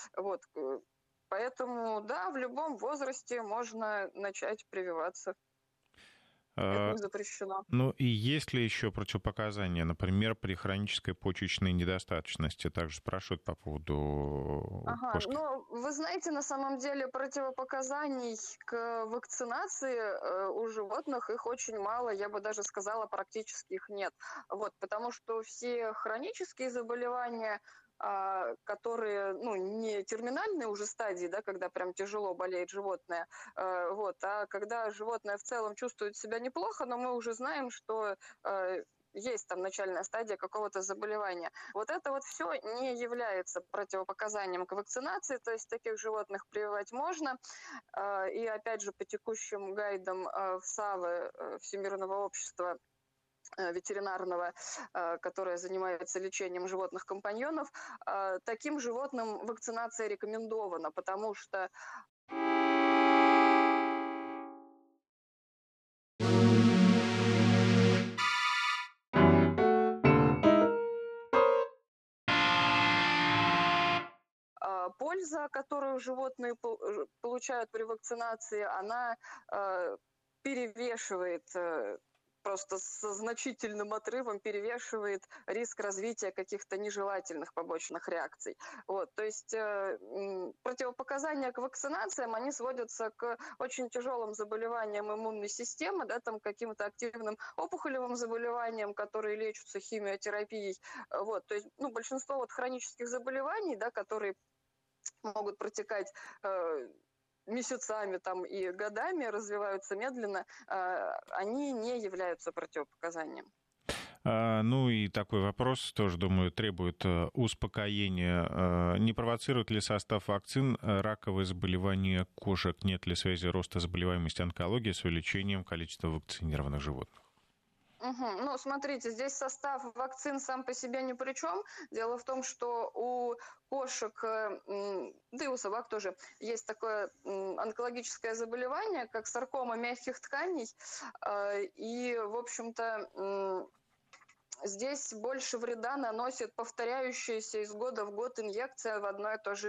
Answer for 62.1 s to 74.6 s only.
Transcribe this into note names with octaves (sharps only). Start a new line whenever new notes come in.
C#4 E4 G4 G#4
A2 F#3 A#3
B5 D6 D#6 F6 A6 C#7
F#2 E3 G3 B3
A3 F#4
F1 A#2 D3 C#7 E7
G#3 D#4 E4
A#4
A#4 C5 C#5 B5 C6 D#6
D4 F4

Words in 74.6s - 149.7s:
польза, которую животные получают при вакцинации, она перевешивает просто со значительным отрывом перевешивает риск развития каких-то нежелательных побочных реакций. Вот, то есть э, противопоказания к вакцинациям, они сводятся к очень тяжелым заболеваниям иммунной системы, да, там каким-то активным опухолевым заболеваниям, которые лечатся химиотерапией. Вот, то есть ну, большинство вот хронических заболеваний, да, которые могут протекать э, месяцами там и годами развиваются медленно, а, они не являются противопоказанием. А, ну и такой вопрос тоже, думаю, требует э, успокоения. А, не провоцирует ли состав вакцин раковые заболевания кошек? Нет ли связи роста заболеваемости онкологии с увеличением количества вакцинированных животных? Угу. Ну, смотрите, здесь состав вакцин сам по себе ни при чем. Дело в том, что у кошек, э, да и у собак тоже, есть такое онкологическое заболевание, как саркома мягких тканей. Э, и, в общем-то, здесь больше вреда наносит повторяющаяся из года в год инъекция в одно и то же